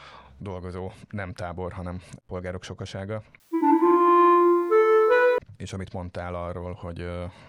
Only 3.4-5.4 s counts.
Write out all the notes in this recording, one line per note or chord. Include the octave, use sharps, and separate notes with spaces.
E4
D4
E4
F4
A4
B4